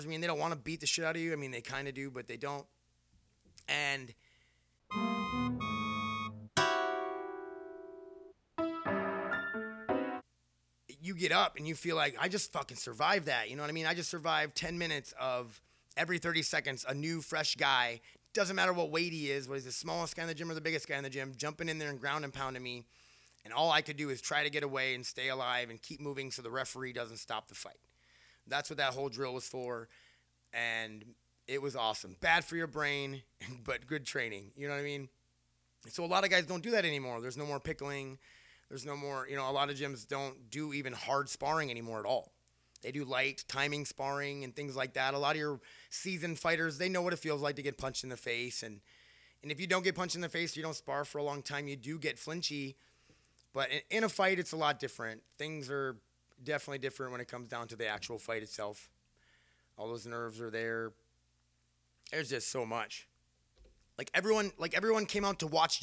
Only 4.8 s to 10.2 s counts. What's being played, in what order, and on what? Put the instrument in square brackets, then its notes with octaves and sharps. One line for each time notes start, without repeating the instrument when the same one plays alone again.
[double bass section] G3 A3 A#3 [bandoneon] C6 D#6
[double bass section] D#2 A#2 B3
[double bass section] G#2 A3 [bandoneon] C#6 D#6
[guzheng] E4 F#4 G4 C#5
[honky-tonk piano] E4
A1 F#2 G3
F6 A6
A3
C4 C#4 D#4 F#4 B4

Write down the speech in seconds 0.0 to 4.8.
I mean, they don't want to beat the shit out of you. I mean, they kind of do, but they don't. And